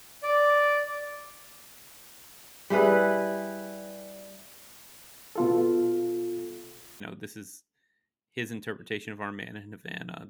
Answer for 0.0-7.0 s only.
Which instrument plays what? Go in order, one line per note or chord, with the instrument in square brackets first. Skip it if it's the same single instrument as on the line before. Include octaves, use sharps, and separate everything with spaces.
[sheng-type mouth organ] D5
[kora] G3 E4 G#4 B4
[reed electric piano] B2 F4 A4